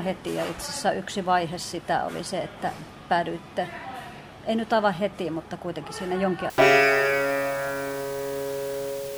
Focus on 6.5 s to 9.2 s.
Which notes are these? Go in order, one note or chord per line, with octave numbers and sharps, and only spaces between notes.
C#3 G4 E5 F5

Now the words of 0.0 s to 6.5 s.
heti ja itse asiassa yksi vaihe sitä oli se, että päädyitte ei nyt aivan heti, mutta kuitenkin siinä jonkin